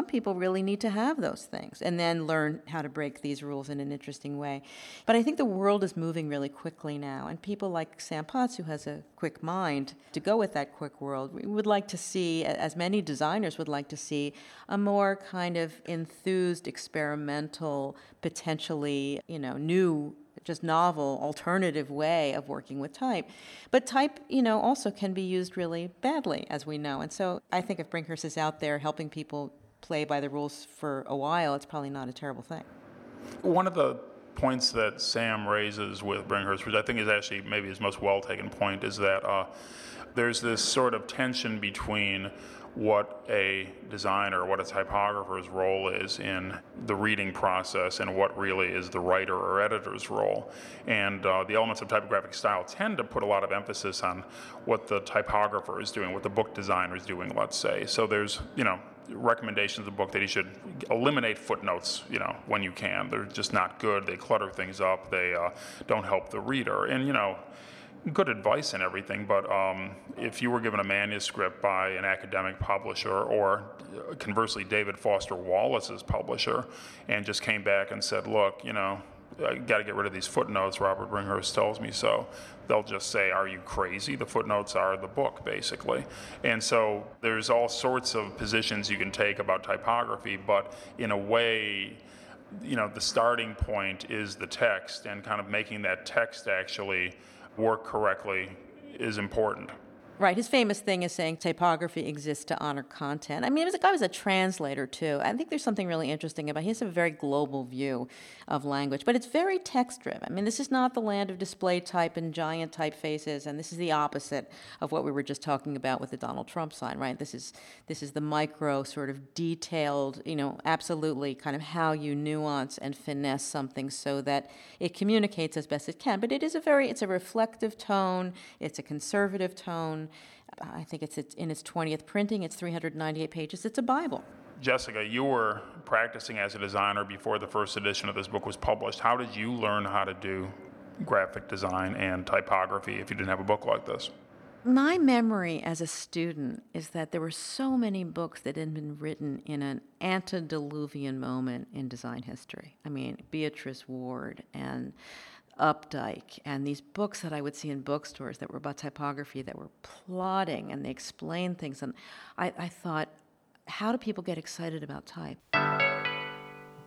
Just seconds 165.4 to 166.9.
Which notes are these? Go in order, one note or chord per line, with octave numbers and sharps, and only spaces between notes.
D3 G3 B3 E5
C#5
B4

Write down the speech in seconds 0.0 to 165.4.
people really need to have those things and then learn how to break these rules in an interesting way. But I think the world is moving really quickly now, and people like Sam Potts, who has a quick mind to go with that quick world, we would like to see, as many designers would like to see, a more kind of enthused, experimental, potentially, you know, new just novel alternative way of working with type. But type, you know, also can be used really badly, as we know. And so I think if Bringhurst is out there helping people play by the rules for a while, it's probably not a terrible thing. One of the points that Sam raises with Bringhurst, which I think is actually maybe his most well taken point, is that uh, there's this sort of tension between what a designer, what a typographer's role is in the reading process and what really is the writer or editor's role. And uh, the elements of typographic style tend to put a lot of emphasis on what the typographer is doing, what the book designer is doing, let's say. So there's, you know, recommendations of the book that he should eliminate footnotes, you know, when you can. They're just not good. They clutter things up. They uh, don't help the reader. And, you know, good advice and everything, but um, if you were given a manuscript by an academic publisher or uh, conversely David Foster Wallace's publisher and just came back and said, look, you know, I got to get rid of these footnotes. Robert Bringhurst tells me so. They'll just say, "Are you crazy?" The footnotes are the book, basically. And so there's all sorts of positions you can take about typography, but in a way, you know, the starting point is the text, and kind of making that text actually work correctly is important. Right. His famous thing is saying typography exists to honor content. I mean, was a guy was a translator too. I think there's something really interesting about. He has a very global view of language, but it's very text driven. I mean, this is not the land of display type and giant typefaces, and this is the opposite of what we were just talking about with the Donald Trump sign. Right. This is this is the micro sort of detailed. You know, absolutely kind of how you nuance and finesse something so that it communicates as best it can. But it is a very it's a reflective tone. It's a conservative tone. I think it's in its 20th printing. It's 398 pages. It's a Bible. Jessica, you were practicing as a designer before the first edition of this book was published. How did you learn how to do graphic design and typography if you didn't have a book like this? My memory as a student is that there were so many books that had been written in an antediluvian moment in design history. I mean, Beatrice Warde and Updike and these books that I would see in bookstores that were about typography that were plotting and they explained things. And I, I thought, how do people get excited about type?